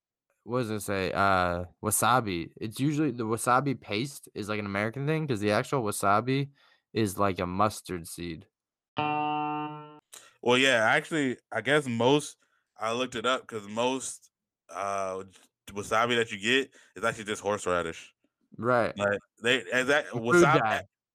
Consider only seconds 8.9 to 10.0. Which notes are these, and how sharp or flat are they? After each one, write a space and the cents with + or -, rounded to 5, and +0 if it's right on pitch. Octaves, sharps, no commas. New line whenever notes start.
D3 +40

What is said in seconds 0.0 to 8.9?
what does it say? Uh, wasabi. It's usually the wasabi paste is like an American thing because the actual wasabi is like a mustard seed.